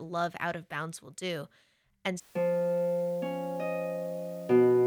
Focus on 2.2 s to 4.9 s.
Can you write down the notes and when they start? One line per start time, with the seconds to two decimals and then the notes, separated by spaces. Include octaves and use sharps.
2.35 F3
3.22 C#4
3.60 D#5
4.49 B2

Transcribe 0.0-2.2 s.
love out of bounds will do. And